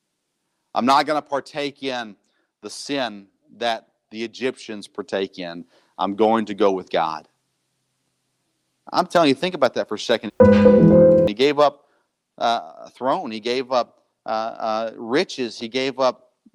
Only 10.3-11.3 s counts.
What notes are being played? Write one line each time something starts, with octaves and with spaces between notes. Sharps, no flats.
G#2 B4
B4
E3 G#3
C5